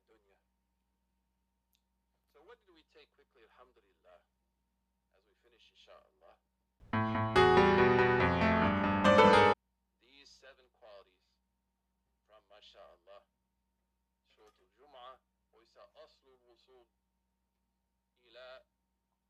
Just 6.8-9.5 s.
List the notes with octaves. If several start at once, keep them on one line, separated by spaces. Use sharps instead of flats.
A2
A2
E2 F#4 G#4
G3
B2
B2
F2
A3
G2
G2
G#2 C5 D5
A4 B4
G#2
G#4 A#4